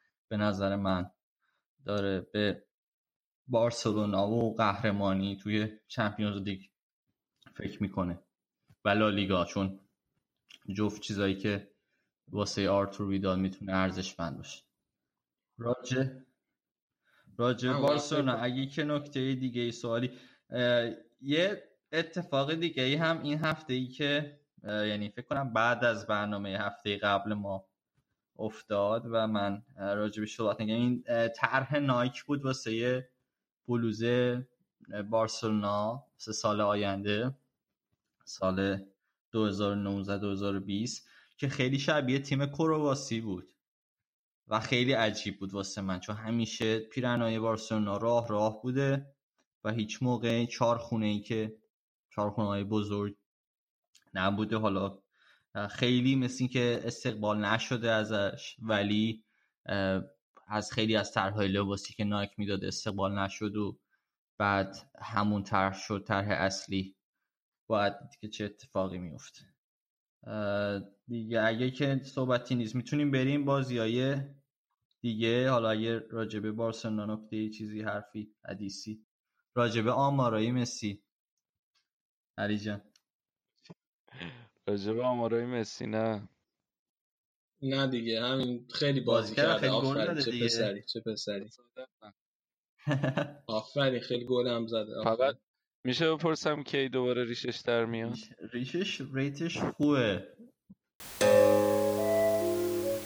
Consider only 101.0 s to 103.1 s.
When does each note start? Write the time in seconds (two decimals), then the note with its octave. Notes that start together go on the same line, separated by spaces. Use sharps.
101.21 G#2 C#5
101.97 E5
102.39 F4
102.83 C#5